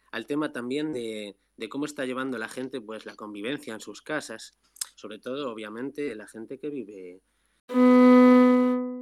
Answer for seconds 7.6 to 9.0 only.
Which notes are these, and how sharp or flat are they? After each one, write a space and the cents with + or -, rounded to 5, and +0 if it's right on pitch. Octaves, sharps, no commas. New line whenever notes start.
B3 +25